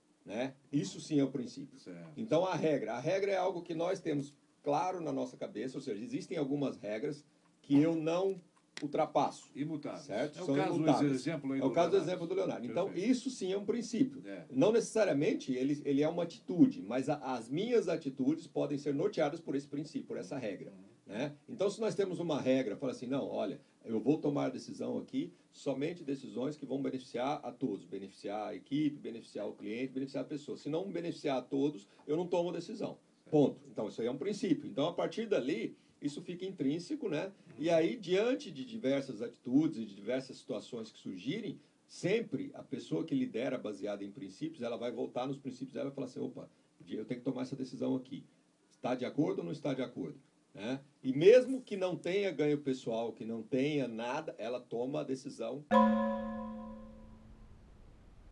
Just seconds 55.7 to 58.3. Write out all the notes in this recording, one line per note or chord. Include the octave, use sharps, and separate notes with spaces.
A3 C5 C#5 B5 C6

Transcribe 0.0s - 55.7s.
né? Isso sim é o princípio. Certo. Então, a regra. A regra é algo que nós temos claro na nossa cabeça, ou seja, existem algumas regras que eu não ultrapasso. Imutáveis. Certo? É o São caso, imutáveis. exemplo aí É o caso do exemplo do Leonardo. Então, Perfeito. isso sim é um princípio. É. Não necessariamente ele, ele é uma atitude, mas a- as minhas atitudes podem ser norteadas por esse princípio, por essa regra. Uhum. Né? Então, se nós temos uma regra, fala assim, não, olha, eu vou tomar a decisão aqui, somente decisões que vão beneficiar a todos, beneficiar a equipe, beneficiar o cliente, beneficiar a pessoa. Se não beneficiar a todos, eu não tomo decisão. Ponto. Então, isso aí é um princípio. Então, a partir dali, isso fica intrínseco, né? E aí, diante de diversas atitudes e de diversas situações que surgirem, sempre a pessoa que lidera baseada em princípios, ela vai voltar nos princípios dela e falar assim, opa, eu tenho que tomar essa decisão aqui. Está de acordo ou não está de acordo? Né? E mesmo que não tenha ganho pessoal, que não tenha nada, ela toma a decisão